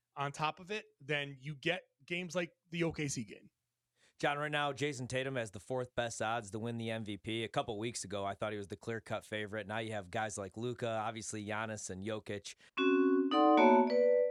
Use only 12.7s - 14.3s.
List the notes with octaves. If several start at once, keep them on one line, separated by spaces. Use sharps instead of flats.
C4 C#4 F#4
D#4 A4 D5 F#5 C6
A#3 B3 F#4 C#5 E5 A5
B4 D5